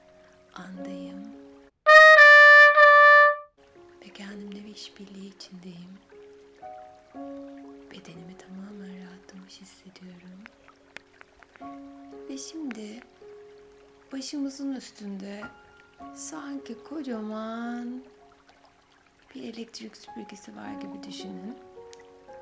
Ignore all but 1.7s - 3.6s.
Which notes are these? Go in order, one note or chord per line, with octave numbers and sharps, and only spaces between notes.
D#5
D5
D5